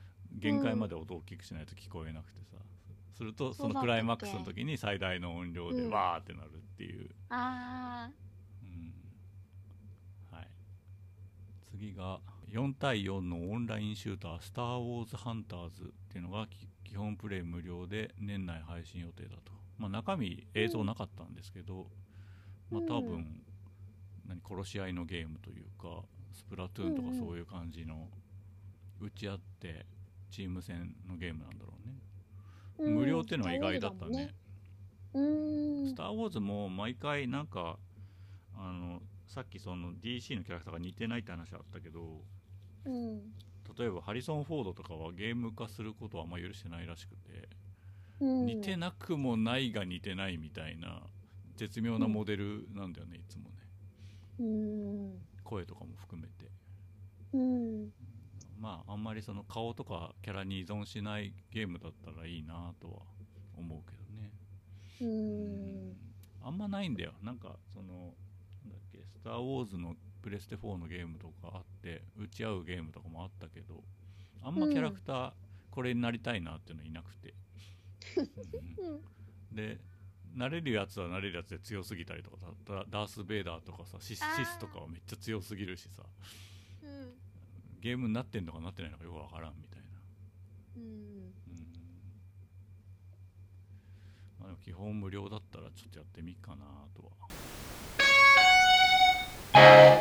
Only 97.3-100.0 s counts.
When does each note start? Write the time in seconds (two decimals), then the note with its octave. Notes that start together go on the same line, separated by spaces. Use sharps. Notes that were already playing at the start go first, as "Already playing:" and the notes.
98.00 C#5
98.37 F#5
99.55 C#2 C5 D#5 G#5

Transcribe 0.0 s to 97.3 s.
限界まで音を大きくしないと聞こえなくてさ、するとそのクライマックスの時に最大の音量でうん。わーってなるっていう、あうん。はい、次が4対4のオンラインシューター「スター・ウォーズ・ハンターズ」っていうのがき基本プレイ無料で年内配信予定だと、まあ、中身映像なかったんですけど、まあ、うん多分、何殺し合いのゲームというかスプラトゥーンとかそういう感じの打ち合ってチーム戦のゲームなんだろうね、あ。無料っていうのは意外だったね。うん。スター・ウォーズも毎回なんか あのさっきその DC のキャラクターが似てないって話あったけど うん。例えばハリソン・フォードとかはゲーム化することはあんま許してないらしくて、うん。似てなくもないが似てないみたいな絶妙なモデルなんだよね、いつもねうん。声とかも含めてうん。まああんまりその顔とかキャラに依存しないゲームだったらいいなとは思うけどねうん。あんまないんだよなんかその なんだっけ「スター・ウォーズ」のプレステ4のゲームとかあって打ち合うゲームとかもあったけど あんまキャラクターこれになりたいなっていうのいなくて。で慣れるやつは慣れるやつで強すぎたりとかだダダース・ベイダーとかさシスシスとかはめっちゃ強すぎるしさうん。ゲームになってんのかなってないのかよくわからんみたいなうん。うんまあ、でも基本無料だったらちょっとやってみっかなとは